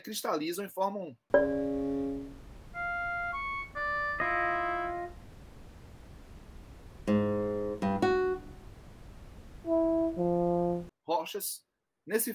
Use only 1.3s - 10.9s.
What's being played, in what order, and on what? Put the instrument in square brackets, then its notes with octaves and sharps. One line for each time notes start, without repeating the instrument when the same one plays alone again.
[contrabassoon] C#3 [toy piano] D5
[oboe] F5
C#6
D5
[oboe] E4 [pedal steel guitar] F4 D#5
[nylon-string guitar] G#2
G2
F#4
[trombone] E4
F3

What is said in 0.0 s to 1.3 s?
cristalizam e formam